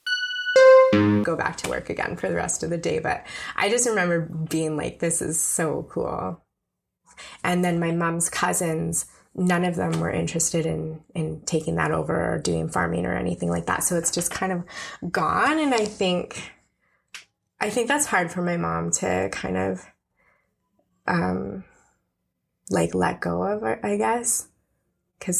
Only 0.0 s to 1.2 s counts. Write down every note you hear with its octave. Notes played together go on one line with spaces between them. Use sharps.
F#6
C5
G#2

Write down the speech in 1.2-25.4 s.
go back to work again for the rest of the day. But i just remember being like this is so cool. And then my mom's cousins none of them were interested in in taking that over or doing farming or anything like that. So it's just kind of gone. And I think I think that's hard for my mom to kind of um like let go of, I guess, because